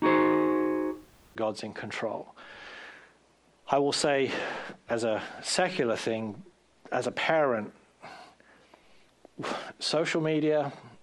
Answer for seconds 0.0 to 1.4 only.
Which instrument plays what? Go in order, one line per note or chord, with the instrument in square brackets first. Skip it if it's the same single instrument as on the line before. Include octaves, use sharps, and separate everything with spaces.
[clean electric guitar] D#4 F#4 G#4 C5